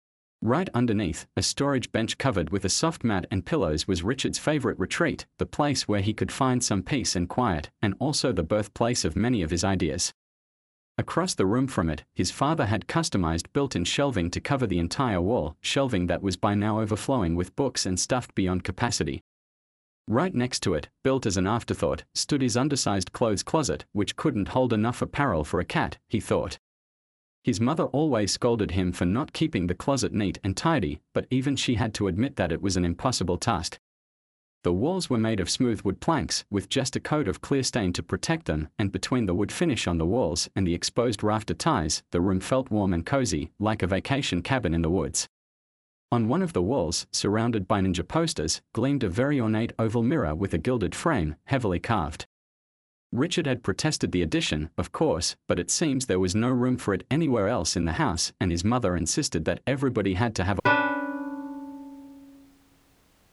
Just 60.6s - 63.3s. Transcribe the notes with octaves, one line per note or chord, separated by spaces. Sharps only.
C#4 D4 B4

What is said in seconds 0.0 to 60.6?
Right underneath, a storage bench covered with a soft mat and pillows was Richard's favorite retreat, the place where he could find some peace and quiet, and also the birthplace of many of his ideas. Across the room from it, his father had customized built in shelving to cover the entire wall, shelving that was by now overflowing with books and stuffed beyond capacity. Right next to it, built as an afterthought, stood his undersized clothes closet, which couldn't hold enough apparel for a cat, he thought. His mother always scolded him for not keeping the closet neat and tidy, but even she had to admit that it was an impossible task. The walls were made of smooth wood planks, with just a coat of clear stain to protect them, and between the wood finish on the walls and the exposed rafter ties, the room felt warm and cozy, like a vacation cabin in the woods. On one of the walls, surrounded by ninja posters, gleamed a very ornate oval mirror with a gilded frame, heavily carved. Richard had protested the addition, of course, but it seems there was no room for it anywhere else in the house, and his mother insisted that everybody had to have